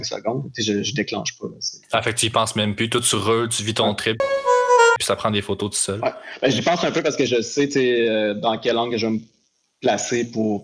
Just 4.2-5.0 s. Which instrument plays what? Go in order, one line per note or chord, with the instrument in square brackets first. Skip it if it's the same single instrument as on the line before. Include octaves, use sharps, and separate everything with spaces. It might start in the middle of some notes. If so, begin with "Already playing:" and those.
Already playing: [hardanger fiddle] C#5
[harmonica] B4
B4
A#4